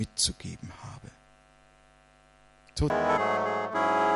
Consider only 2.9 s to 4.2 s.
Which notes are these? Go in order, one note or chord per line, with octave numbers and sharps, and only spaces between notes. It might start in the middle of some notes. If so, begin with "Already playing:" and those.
Already playing: E2 D#3 G#3 B3 E4
A4
G#2 F#3 A3 G#4
G#4
G#2 F#3 C#4 E4 G#4